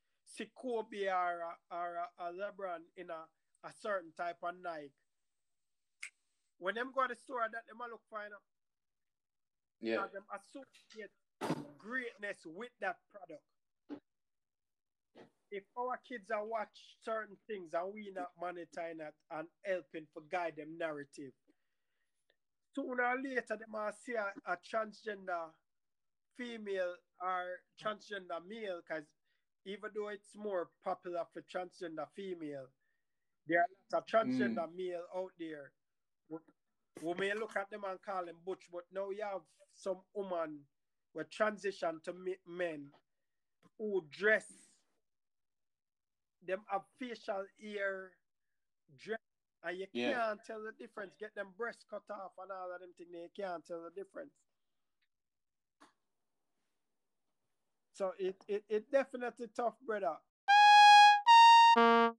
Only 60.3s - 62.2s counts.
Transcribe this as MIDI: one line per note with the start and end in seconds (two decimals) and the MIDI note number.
60.49 61.18 80
61.28 61.72 82
61.76 62.06 58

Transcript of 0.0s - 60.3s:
see Kobe or a, or a, a LeBron in a, a certain type of Nike. When them go to the store, that them a look fine. yeah. Because them associate greatness with that product. If our kids are watch certain things and we not monitoring it and helping for guide them narrative, sooner or later they must see a, a transgender female or transgender male because even though it's more popular for transgender female, there are lots of transgender mm. male out there. We, we may look at them and call them butch, but now you have some woman who transition to men who dress them have facial hair dress and you Yeah. can't tell the difference. Get them breast cut off and all of them things, you can't tell the difference. So it, it, it definitely tough, brother.